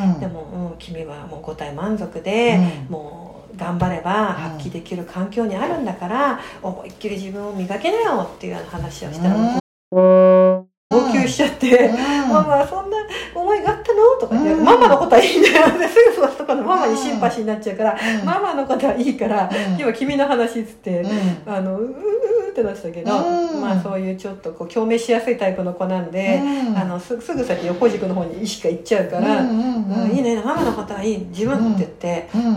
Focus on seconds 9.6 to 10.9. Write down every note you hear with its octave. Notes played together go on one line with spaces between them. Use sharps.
F#3